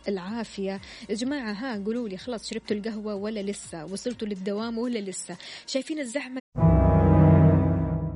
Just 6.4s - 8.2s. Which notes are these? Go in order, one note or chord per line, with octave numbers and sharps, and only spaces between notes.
C2 F#2 D#3 E3